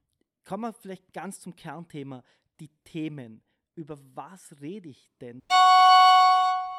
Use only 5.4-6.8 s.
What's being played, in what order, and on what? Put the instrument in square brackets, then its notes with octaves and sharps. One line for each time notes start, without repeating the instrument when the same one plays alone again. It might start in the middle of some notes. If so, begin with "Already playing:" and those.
[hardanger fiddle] F#5 C#6